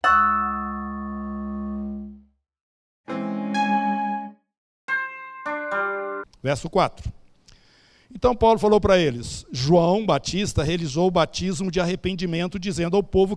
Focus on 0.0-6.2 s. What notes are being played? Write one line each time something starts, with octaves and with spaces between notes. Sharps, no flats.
C#2 F#5 C#6 D#6 E6 A6
E3 G#3 C4 C#4
G#5
C5
D4
G3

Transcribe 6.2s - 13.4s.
Verso 4. Então Paulo falou para eles: João Batista realizou o batismo de arrependimento, dizendo ao povo